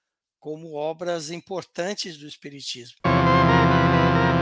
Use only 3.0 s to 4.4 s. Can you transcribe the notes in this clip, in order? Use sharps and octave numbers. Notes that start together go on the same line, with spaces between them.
E2 C3 F3 C#5
C5
A#4
B4
B4
A#4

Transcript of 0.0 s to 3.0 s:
como obras importantes do Espiritismo.